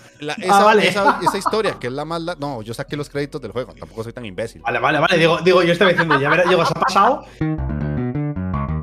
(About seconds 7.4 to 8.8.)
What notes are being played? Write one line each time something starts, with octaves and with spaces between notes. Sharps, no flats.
D#3
C2
D2
D2
B2
D3
F#2
C#2
D#2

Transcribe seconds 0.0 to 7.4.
la- Ah, esa, vale. esa- esa historia, que es la más... la- No, yo saqué los créditos del juego, tampoco soy tan imbécil. Vale, vale, vale. Digo, digo yo estaba diciendo, ya verás, digo, se ha pasado